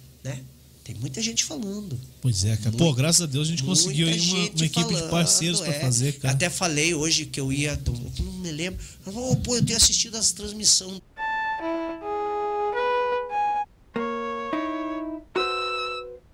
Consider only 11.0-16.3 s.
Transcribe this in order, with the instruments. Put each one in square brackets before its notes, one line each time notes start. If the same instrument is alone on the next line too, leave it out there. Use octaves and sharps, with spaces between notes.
[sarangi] A5
E4
G#4
B4
G#5
[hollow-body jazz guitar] A#3 [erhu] C#5
[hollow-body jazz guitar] D#4 E4
[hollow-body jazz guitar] F#4 B4 C5 [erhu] E6